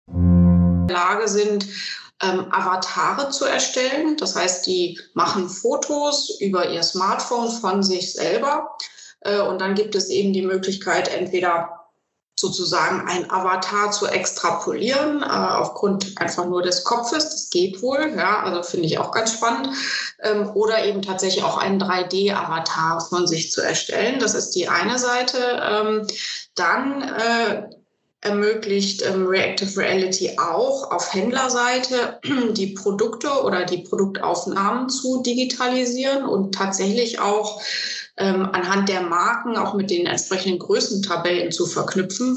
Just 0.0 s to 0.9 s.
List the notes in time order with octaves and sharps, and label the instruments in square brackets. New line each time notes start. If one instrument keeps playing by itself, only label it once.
[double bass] F2